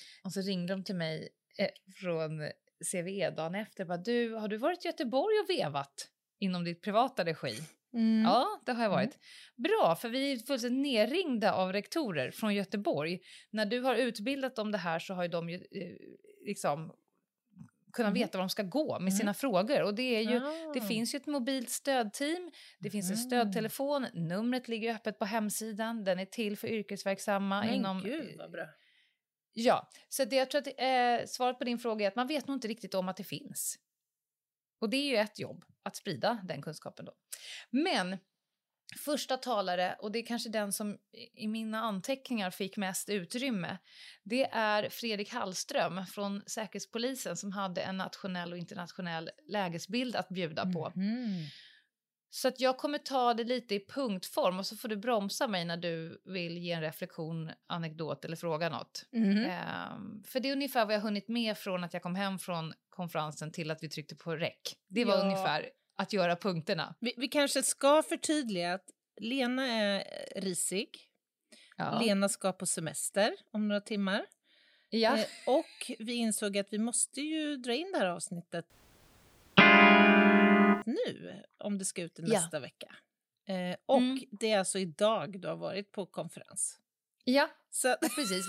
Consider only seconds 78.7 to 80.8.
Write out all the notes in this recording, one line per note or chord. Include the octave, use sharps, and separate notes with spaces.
G3 G#3 D4 E4 F4